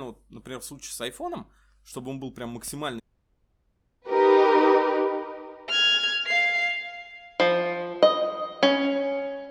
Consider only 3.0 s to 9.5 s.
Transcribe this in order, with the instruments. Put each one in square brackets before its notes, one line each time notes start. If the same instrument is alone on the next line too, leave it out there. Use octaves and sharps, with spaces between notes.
[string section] D#4 G4 A#4 B4
[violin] F6 G#6
F5 C7
[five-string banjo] F3
D#5
C#4